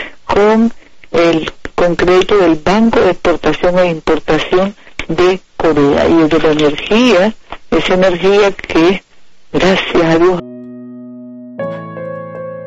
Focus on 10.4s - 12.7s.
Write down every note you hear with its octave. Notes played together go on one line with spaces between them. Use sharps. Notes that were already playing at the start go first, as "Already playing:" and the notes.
Already playing: B2 D#5
A2 E3 C#5
C5
C5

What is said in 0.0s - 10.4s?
con el concreto del Banco de Exportación e Importación de Corea. Y de la energía, esa energía que gracias a Dios